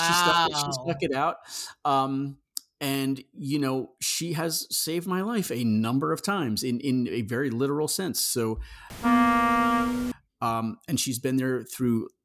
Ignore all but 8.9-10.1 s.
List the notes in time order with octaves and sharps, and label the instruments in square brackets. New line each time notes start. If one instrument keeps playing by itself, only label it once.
[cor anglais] A#3 [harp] B3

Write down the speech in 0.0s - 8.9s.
She stuck it, she stuck it out. Um, and you know, she has saved my life a number of times in in a very literal sense. So,